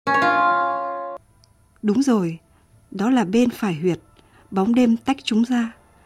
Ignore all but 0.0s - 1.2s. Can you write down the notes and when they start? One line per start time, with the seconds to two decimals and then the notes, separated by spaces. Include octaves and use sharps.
0.07 C#4
0.14 C#5
0.22 F4